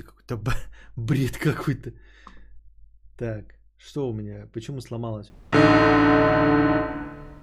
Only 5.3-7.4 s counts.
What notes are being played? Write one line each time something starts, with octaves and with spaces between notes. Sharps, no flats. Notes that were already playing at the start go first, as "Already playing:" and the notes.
A1 D3 D#4